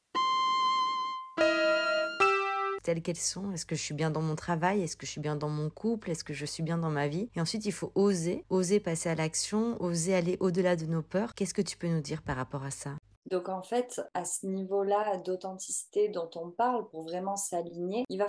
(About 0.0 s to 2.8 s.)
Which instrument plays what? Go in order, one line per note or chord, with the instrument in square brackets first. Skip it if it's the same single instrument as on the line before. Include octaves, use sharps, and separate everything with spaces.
[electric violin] C6
[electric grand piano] E4 D#5 [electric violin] F6
[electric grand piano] G4 E6 E7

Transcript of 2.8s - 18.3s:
telles qu'elles sont. Est-ce que je suis bien dans mon travail? Est-ce que je suis bien dans mon couple? Est-ce que je suis bien dans ma vie? Et ensuite, il faut oser, oser passer à l'action, oser aller au-delà de nos peurs. Qu'est-ce que tu peux nous dire par rapport à ça? Donc en fait, à ce niveau-là d'authenticité dont on parle, pour vraiment s'aligner, il va